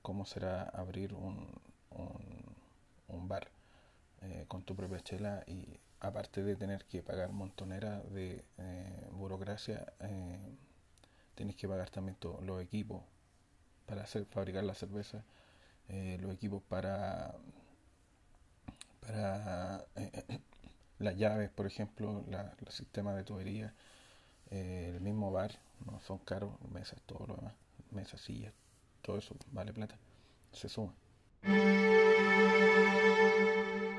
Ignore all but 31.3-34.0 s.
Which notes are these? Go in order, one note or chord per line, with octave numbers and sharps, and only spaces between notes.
G3 A4